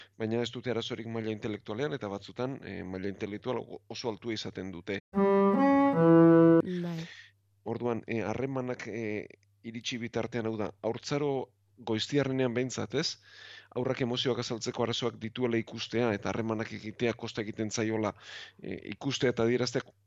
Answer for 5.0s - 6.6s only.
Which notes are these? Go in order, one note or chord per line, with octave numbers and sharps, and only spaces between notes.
G3
C#4
E3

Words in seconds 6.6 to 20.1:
Bai. Orduan, eh, harremanak eh, iritsi bitartean hau da, haurtzaro goiztiarrenean behintzat, ez? Aurrak emozioak azaltzeko arazoak dituela ikustea eta harremanak egitea kosta egiten zaiola eh, ikustea eta adieraztea